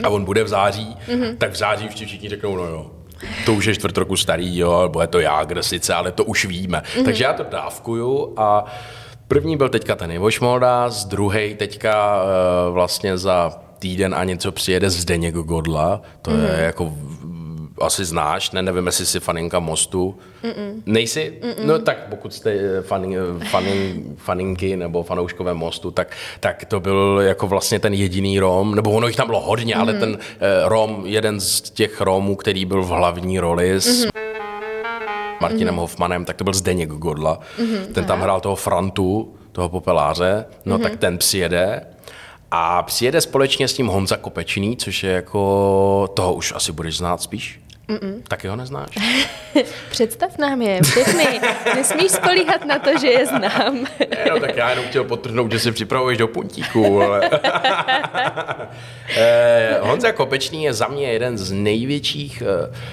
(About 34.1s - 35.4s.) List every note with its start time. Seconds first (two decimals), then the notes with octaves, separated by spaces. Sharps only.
34.15 A3
34.33 A3
34.39 G#3
34.60 A3
34.84 A#3
35.00 A3
35.07 G#3